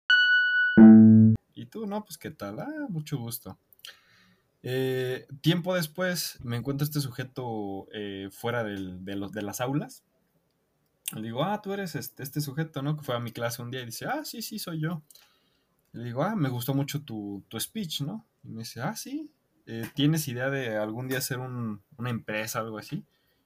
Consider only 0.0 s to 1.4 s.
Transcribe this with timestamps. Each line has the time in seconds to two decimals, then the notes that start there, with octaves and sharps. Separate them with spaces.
0.10 F#6
0.78 A2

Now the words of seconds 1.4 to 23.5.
Y tú, no, pues qué tal, ah, mucho gusto. Eh, tiempo después me encuentro este sujeto eh, fuera de, los, de las aulas. Le digo, ah, tú eres este, este, sujeto, ¿no? Que fue a mi clase un día y dice, ah, sí, sí, soy yo. Le digo, ah, me gustó mucho tu, tu speech, ¿no? Y me dice, ah, sí, eh, ¿tienes idea de algún día hacer una empresa o algo así?